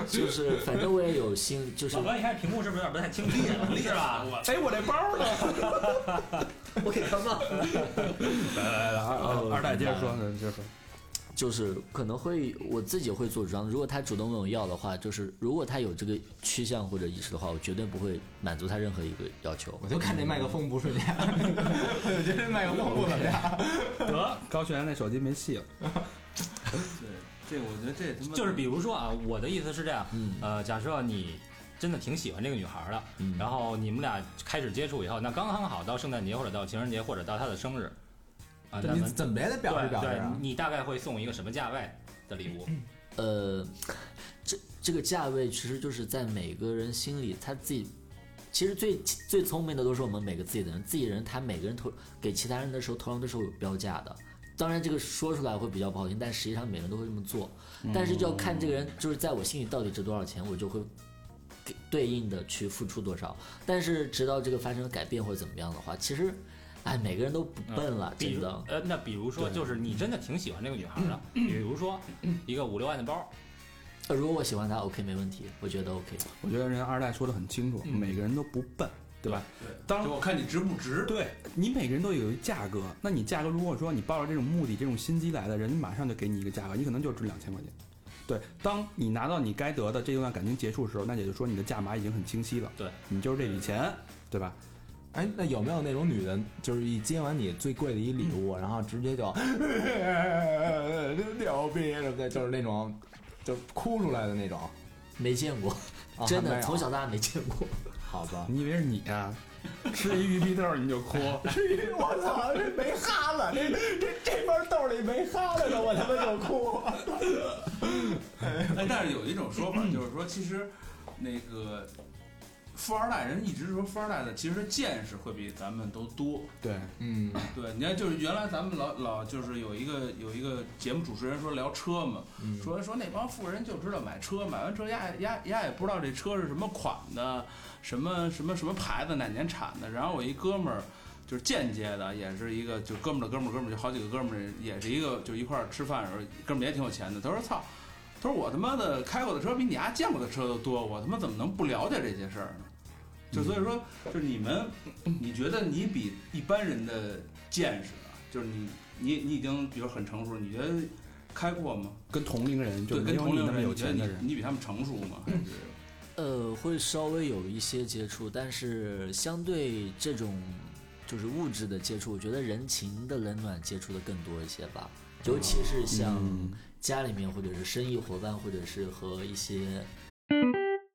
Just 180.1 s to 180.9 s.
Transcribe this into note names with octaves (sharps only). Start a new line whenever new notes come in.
D4
B3
G4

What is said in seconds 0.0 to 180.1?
就是反正我也有心，就是老哥，你看屏幕是不是有点不太清晰了？是吧？哎，我这包呢？我给他吗？来来来，二二代接着说，接着说。就是可能会我自己会做主张，如果他主动问我要的话，就是如果他有这个趋向或者意识的话，我绝对不会满足他任何一个要求。我就看那麦克风不顺眼， 我觉得这麦克风不怎么样。得，高璇那手机没戏了，对，这我觉得这他妈就是比如说啊，我的意思是这样，嗯呃，假设你真的挺喜欢这个女孩的，嗯然后你们俩开始接触以后，那刚刚好到圣诞节或者到情人节或者到她的生日，啊，那你么怎么也得表示对对表示啊，？你大概会送一个什么价位的礼物？呃，这这个价位其实就是在每个人心里，他自己其实最最聪明的都是我们每个自己的人，自己人他每个人投给其他人的时候，头上都是有标价的。当然，这个说出来会比较不好听，但实际上每个人都会这么做。但是就要看这个人，就是在我心里到底值多少钱，我就会给对应的去付出多少。但是直到这个发生了改变或者怎么样的话，其实，哎，每个人都不笨了，比如真的。呃，那比如说就是你真的挺喜欢这个女孩的， 比如说一个五六万的包，呃如果我喜欢她，OK，没问题，我觉得 OK。我觉得人二代说的很清楚，每个人都不笨，对吧？对，当就我看你值不值。对你每个人都有一价格，那你价格如果说你抱着这种目的、这种心机来的人，马上就给你一个价格，你可能就值两千块钱。对，当你拿到你该得的这段感情结束的时候，那也就是说你的价码已经很清晰了。对，你就是这笔钱，对吧？哎，那有没有那种女的，就是一接完你最贵的一礼物，然后直接就牛逼什么的，就是那种就哭出来的那种？没见过，啊真的从小到大没见过。好吧，你以为是你啊、吃一鱼皮豆你就哭，我操，这没哈了，这这这包豆里没哈了的，我他妈就哭。哎，但是有一种说法，就是说，其实那个富二代人一直说富二代的，其实见识会比咱们都多。对，嗯，对，你看，就是原来咱们老老就是有一个有一个节目主持人说聊车嘛，说说那帮富人就知道买车，买完车压压压也不知道这车是什么款的，什么什么什么牌子，哪年产的。然后我一哥们儿。就是间接的，也是一个就哥们儿的哥们儿，哥们儿就好几个哥们儿，也是一个就一块儿吃饭的时候，哥们儿也挺有钱的。他说：“操，他说我他妈的开过的车比你丫见过的车都多，我他妈怎么能不了解这些事儿呢？就所以说，就是你们，你觉得你比一般人的见识啊，就是你你你已经比如很成熟，你觉得开过吗？跟同龄人就跟同龄人，有钱的人。你比他们成熟吗？还是呃，会稍微有一些接触，但是相对这种就是物质的接触，我觉得人情的冷暖接触的更多一些吧。尤其是像嗯家里面，或者是生意伙伴，或者是和一些